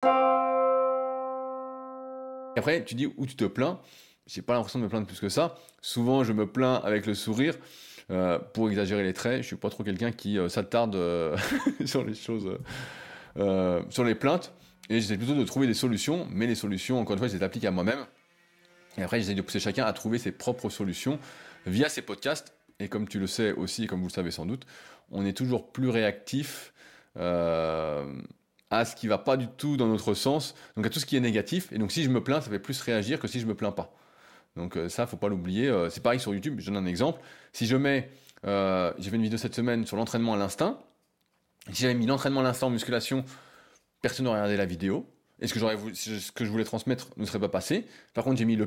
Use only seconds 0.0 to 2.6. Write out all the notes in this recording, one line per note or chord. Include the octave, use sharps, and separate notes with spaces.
C4 C5 F5 D6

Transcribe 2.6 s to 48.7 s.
après, tu dis où tu te plains j'ai pas l'impression de me plaindre plus que ça. Souvent, je me plains avec le sourire. Euh, pour exagérer les traits, je suis pas trop quelqu'un qui euh, s'attarde euh, sur les choses, sur les plaintes. Et j'essaie plutôt de trouver des solutions, mais les solutions, encore une fois, je les applique à moi-même. Et après, j'essaie de pousser chacun à trouver ses propres solutions via ces podcasts. Et comme tu le sais aussi, comme vous le savez sans doute, on est toujours plus réactif à ce qui va pas du tout dans notre sens, donc à tout ce qui est négatif. Et donc si je me plains, ça fait plus réagir que si je me plains pas. Donc euh, ça, faut pas l'oublier. Euh, c'est pareil sur YouTube. Je donne un exemple. Si je mets, euh, j'ai fait une vidéo cette semaine sur l'entraînement à l'instinct. Si j'avais mis l'entraînement à l'instinct en musculation, personne n'aurait regardé la vidéo. Et ce que j'aurais ce que je voulais transmettre ne serait pas passé. Par contre, j'ai mis le